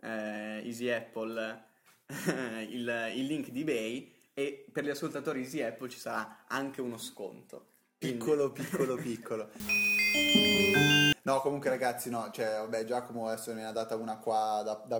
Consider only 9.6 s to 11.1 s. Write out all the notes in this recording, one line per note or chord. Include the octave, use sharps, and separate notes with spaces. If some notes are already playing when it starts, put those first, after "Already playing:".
Already playing: G#3
D#7
D#7
C7
D4 G7
G7
G#3
C7
G3
D#7
D3 G6
F7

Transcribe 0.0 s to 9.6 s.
eh, Easy Apple il, il link di eBay e per gli ascoltatori Easy Apple ci sarà anche uno sconto. Piccolo, piccolo, piccolo.